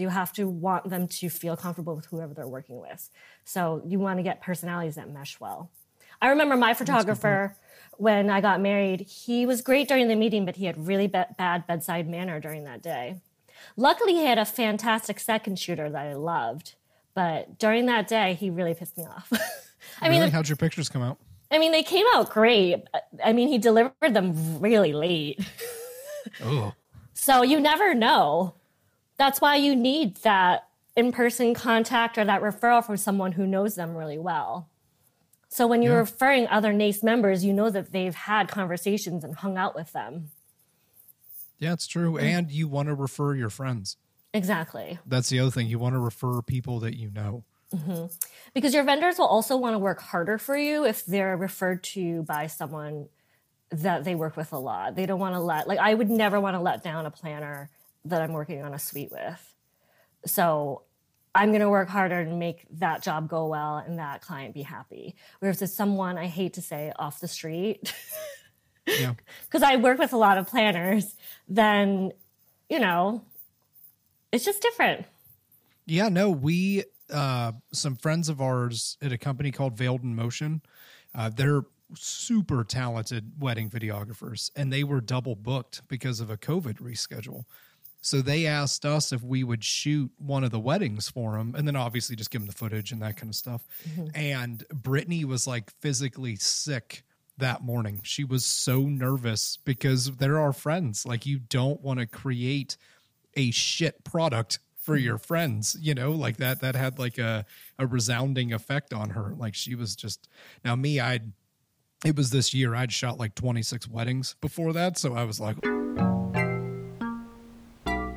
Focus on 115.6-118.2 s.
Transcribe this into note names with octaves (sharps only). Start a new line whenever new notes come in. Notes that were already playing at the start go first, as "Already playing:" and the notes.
B3 D4 F#4 G#4
F#2 A#2 F#3
B2 F3 G4 E6 C7
A#3
B1 G3 F5 D6 B6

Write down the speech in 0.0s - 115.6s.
You have to want them to feel comfortable with whoever they're working with. So you want to get personalities that mesh well. I remember my photographer when I got married, he was great during the meeting, but he had really be- bad bedside manner during that day. Luckily, he had a fantastic second shooter that I loved, but during that day, he really pissed me off. I mean, really the- how'd your pictures come out I mean, they came out great. I mean, he delivered them really late. oh So you never know. That's why you need that in person contact or that referral from someone who knows them really well. So when you're Yeah. referring other NACE members, you know that they've had conversations and hung out with them. yeah it's true and you want to refer your friends Exactly. that's the other thing you want to refer people that you know mm-hmm. Because your vendors will also want to work harder for you if they're referred to you by someone that they work with a lot. They don't want to let, like, I would never want to let down a planner that I'm working on a suite with. So I'm going to work harder and make that job go well and that client be happy. Whereas if it's someone I hate to say off the street, yeah because I work with a lot of planners, then, you know, it's just different. Yeah, no, we uh some friends of ours at a company called Veiled in Motion. Uh they're super talented wedding videographers and they were double booked because of a COVID reschedule. So they asked us if we would shoot one of the weddings for them and then obviously just give them the footage and that kind of stuff. Mm-hmm. And Brittany was like physically sick that morning. She was so nervous because they're our friends. Like you don't want to create a shit product for mm-hmm. your friends, you know, like that that had like a a resounding effect on her. Like she was just now me, I'd it was this year I'd shot like 26 weddings before that, so I was like,